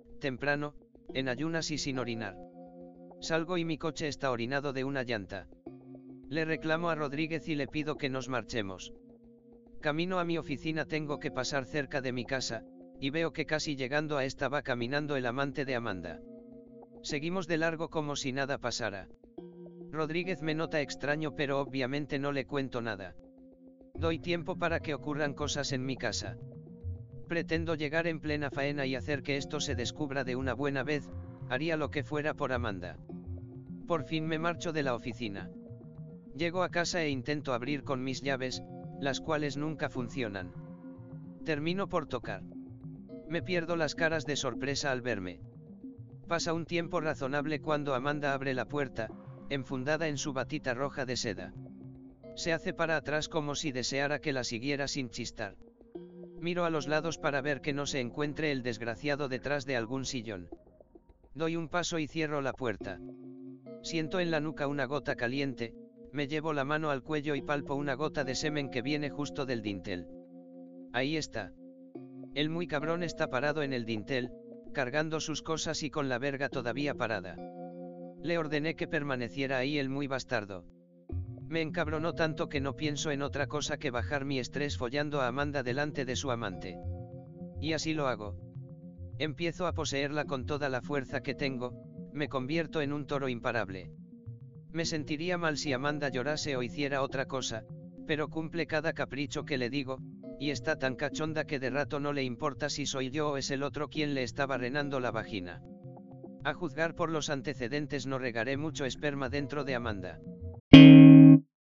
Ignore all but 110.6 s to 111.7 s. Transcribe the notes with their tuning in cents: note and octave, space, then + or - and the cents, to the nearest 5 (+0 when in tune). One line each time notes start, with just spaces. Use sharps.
D#3 -5 C#4 -40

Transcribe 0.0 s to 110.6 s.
temprano, en ayunas y sin orinar. Salgo y mi coche está orinado de una llanta. Le reclamo a Rodríguez y le pido que nos marchemos. Camino a mi oficina tengo que pasar cerca de mi casa, y veo que casi llegando a esta va caminando el amante de Amanda. Seguimos de largo como si nada pasara. Rodríguez me nota extraño pero obviamente no le cuento nada. Doy tiempo para que ocurran cosas en mi casa. Pretendo llegar en plena faena y hacer que esto se descubra de una buena vez, haría lo que fuera por Amanda. Por fin me marcho de la oficina. Llego a casa e intento abrir con mis llaves, las cuales nunca funcionan. Termino por tocar. Me pierdo las caras de sorpresa al verme. Pasa un tiempo razonable cuando Amanda abre la puerta, enfundada en su batita roja de seda. Se hace para atrás como si deseara que la siguiera sin chistar. Miro a los lados para ver que no se encuentre el desgraciado detrás de algún sillón. Doy un paso y cierro la puerta. Siento en la nuca una gota caliente, me llevo la mano al cuello y palpo una gota de semen que viene justo del dintel. Ahí está. El muy cabrón está parado en el dintel, cargando sus cosas y con la verga todavía parada. Le ordené que permaneciera ahí el muy bastardo. Me encabronó tanto que no pienso en otra cosa que bajar mi estrés follando a Amanda delante de su amante. Y así lo hago. Empiezo a poseerla con toda la fuerza que tengo, me convierto en un toro imparable. Me sentiría mal si Amanda llorase o hiciera otra cosa, pero cumple cada capricho que le digo, y está tan cachonda que de rato no le importa si soy yo o es el otro quien le está barrenando la vagina. A juzgar por los antecedentes no regaré mucho esperma dentro de Amanda.